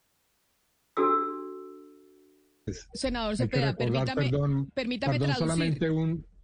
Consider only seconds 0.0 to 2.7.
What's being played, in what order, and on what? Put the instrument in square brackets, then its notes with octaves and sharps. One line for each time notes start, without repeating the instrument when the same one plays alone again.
[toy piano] D4 F#4 A4 E6